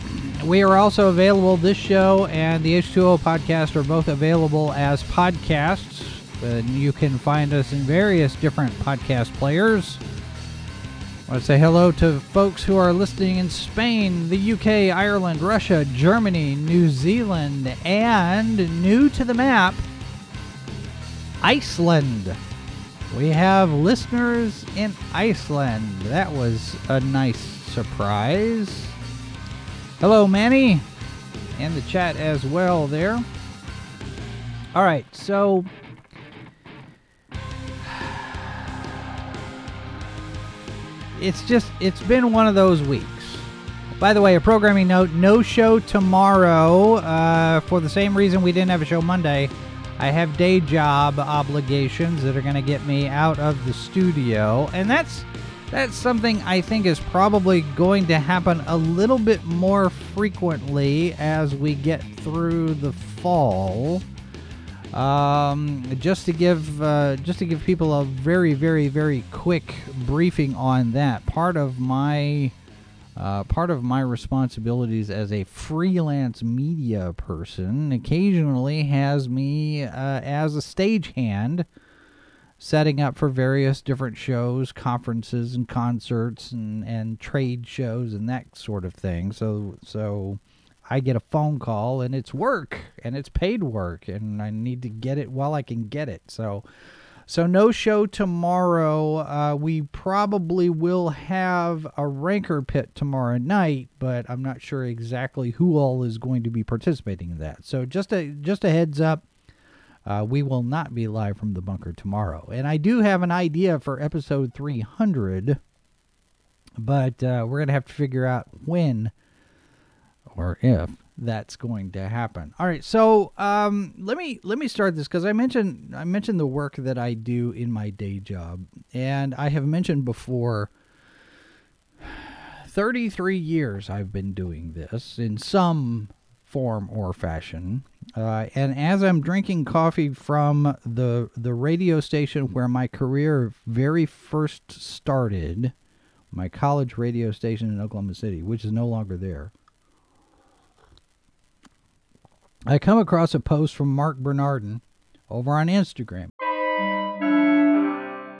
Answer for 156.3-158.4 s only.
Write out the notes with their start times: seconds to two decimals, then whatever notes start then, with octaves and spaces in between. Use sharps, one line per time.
156.41 D#4 C5 B5
156.79 G3
157.21 F3 D4 C#5 E5
157.73 C3 G3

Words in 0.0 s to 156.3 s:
We are also available. This show and the H2O podcast are both available as podcasts. And you can find us in various different podcast players. I want to say hello to folks who are listening in Spain, the UK, Ireland, Russia, Germany, New Zealand, and new to the map, Iceland. We have listeners in Iceland. That was a nice surprise. Hello, Manny, and the chat as well there. All right, so it's just it's been one of those weeks. By the way, a programming note: no show tomorrow uh, for the same reason we didn't have a show Monday. I have day job obligations that are going to get me out of the studio, and that's that's something I think is probably going to happen a little bit more frequently as we get through the fall. Um, just to give uh, just to give people a very very very quick briefing on that part of my uh, part of my responsibilities as a freelance media person occasionally has me uh, as a stagehand setting up for various different shows, conferences and concerts and, and trade shows and that sort of thing. So so I get a phone call and it's work and it's paid work and I need to get it while I can get it. So so no show tomorrow. Uh, we probably will have a ranker pit tomorrow night, but I'm not sure exactly who all is going to be participating in that. So just a just a heads up. Uh, we will not be live from the bunker tomorrow. And I do have an idea for episode 300, but uh, we're going to have to figure out when or if that's going to happen. All right, so um, let me let me start this because I mentioned I mentioned the work that I do in my day job, and I have mentioned before. 33 years I've been doing this in some form or fashion. Uh, and as I'm drinking coffee from the the radio station where my career very first started, my college radio station in Oklahoma City, which is no longer there, I come across a post from Marc Bernardin over on Instagram.